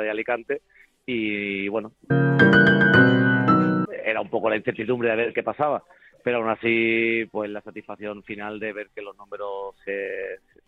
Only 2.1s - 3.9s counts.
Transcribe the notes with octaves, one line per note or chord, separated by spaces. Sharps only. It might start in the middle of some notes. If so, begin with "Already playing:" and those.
Already playing: C#3 F3 A#3 G6
C#3 E3 G3 A#3 G6
F#6
G6
G6
B2 G3 C4 F#6
D#3 F#3 B3 E6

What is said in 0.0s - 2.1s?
de Alicante y bueno,